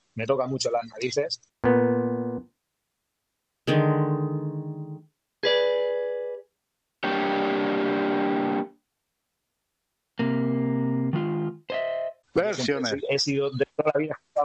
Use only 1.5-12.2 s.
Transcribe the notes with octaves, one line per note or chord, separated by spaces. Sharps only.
A#2 B3
D3 D#3 G#3
G#4 B4 D5
G3 A#3 D4 G4 C#5
C3 A#3
D#3 G#3 F4
C5 D#5 E5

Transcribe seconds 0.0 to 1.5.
me toca mucho las narices.